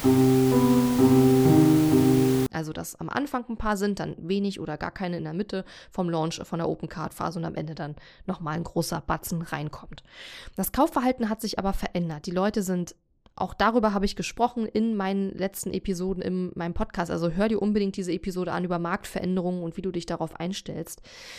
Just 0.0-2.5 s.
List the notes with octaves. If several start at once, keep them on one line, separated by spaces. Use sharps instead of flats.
C3
B3
C3
D#3
C3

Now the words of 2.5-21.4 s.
Also dass am Anfang ein paar sind, dann wenig oder gar keine in der Mitte vom Launch, von der Open Card Phase und am Ende dann nochmal ein großer Batzen reinkommt. Das Kauf Kaufverhalten hat sich aber verändert. Die Leute sind auch darüber habe ich gesprochen in meinen letzten Episoden in meinem Podcast. Also hör dir unbedingt diese Episode an über Marktveränderungen und wie du dich darauf einstellst.